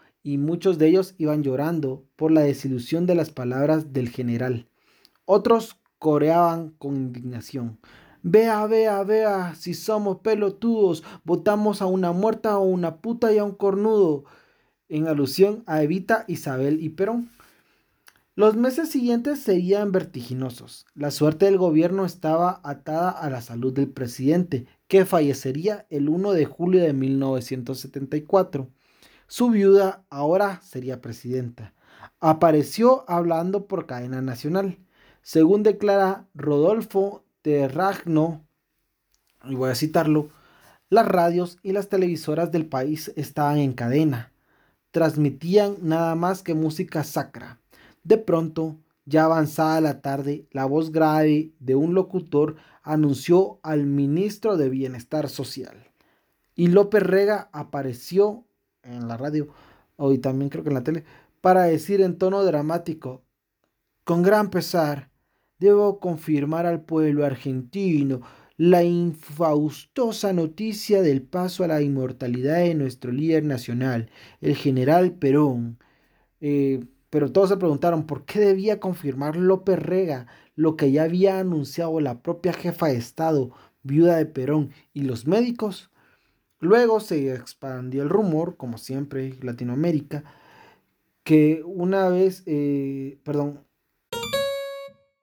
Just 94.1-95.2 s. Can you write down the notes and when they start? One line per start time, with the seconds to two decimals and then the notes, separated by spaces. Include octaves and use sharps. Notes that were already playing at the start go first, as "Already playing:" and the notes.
94.13 A#4
94.23 D6
94.33 C#5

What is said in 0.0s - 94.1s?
y muchos de ellos iban llorando por la desilusión de las palabras del general. Otros coreaban con indignación. Vea, vea, vea, si somos pelotudos, votamos a una muerta o una puta y a un cornudo, en alusión a Evita, Isabel y Perón. Los meses siguientes serían vertiginosos. La suerte del gobierno estaba atada a la salud del presidente, que fallecería el 1 de julio de 1974. Su viuda ahora sería presidenta. Apareció hablando por cadena nacional. Según declara Rodolfo Ragno, y voy a citarlo, las radios y las televisoras del país estaban en cadena. Transmitían nada más que música sacra. De pronto, ya avanzada la tarde, la voz grave de un locutor anunció al ministro de Bienestar Social. Y López Rega apareció en la radio, hoy también creo que en la tele, para decir en tono dramático, con gran pesar, debo confirmar al pueblo argentino la infaustosa noticia del paso a la inmortalidad de nuestro líder nacional, el general Perón. Eh, pero todos se preguntaron por qué debía confirmar López Rega lo que ya había anunciado la propia jefa de Estado, viuda de Perón, y los médicos. Luego se expandió el rumor, como siempre en Latinoamérica, que una vez, eh, perdón,